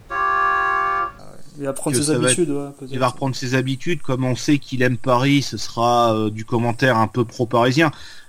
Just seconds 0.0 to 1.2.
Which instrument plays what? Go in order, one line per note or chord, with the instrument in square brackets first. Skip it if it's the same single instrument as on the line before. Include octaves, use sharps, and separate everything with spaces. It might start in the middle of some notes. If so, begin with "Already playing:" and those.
[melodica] F4 G4 C#5